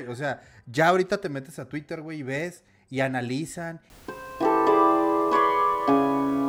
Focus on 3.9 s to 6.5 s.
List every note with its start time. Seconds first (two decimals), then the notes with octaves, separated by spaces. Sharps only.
4.08 C5
4.40 E3 G4 A4
4.66 E4 G#4 C5 D5
5.31 B4 C#5 D5 C6
5.87 C#3 G#5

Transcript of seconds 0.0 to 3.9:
O sea, ya ahorita te metes a Twitter, güey, y ves y analizan.